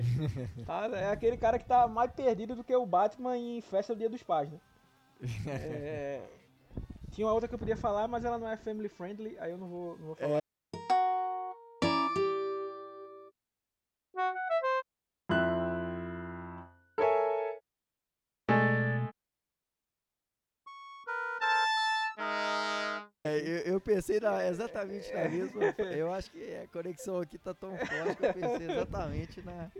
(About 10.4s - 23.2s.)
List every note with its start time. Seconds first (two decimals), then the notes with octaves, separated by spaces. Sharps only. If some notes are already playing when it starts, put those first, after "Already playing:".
10.73 A#4
10.90 F#4
11.82 C#4 E4 D5 A#5
12.16 G4
14.17 F#4
14.34 F#5
14.50 E5
14.63 C5
15.29 F2 C4 E4 E5 F#6
16.98 A4 A#4 C#5 E5 G#5
18.49 B2 G#3 A3 D5
20.67 C#6
21.07 A#4 B4
21.42 A4 A#4 C5 A5
21.77 E6
22.19 G#3 D#4 A#4 E5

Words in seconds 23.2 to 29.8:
É, eu, eu, pensei na, exatamente na mesma. Eu acho que a conexão aqui tá tão forte que eu pensei exatamente na.